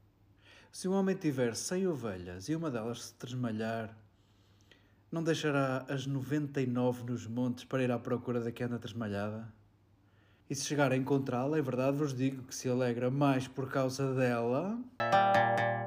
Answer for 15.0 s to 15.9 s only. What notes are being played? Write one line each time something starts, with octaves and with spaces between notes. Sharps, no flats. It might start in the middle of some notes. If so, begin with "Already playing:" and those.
Already playing: A#2 E5
G3
A#2
A#2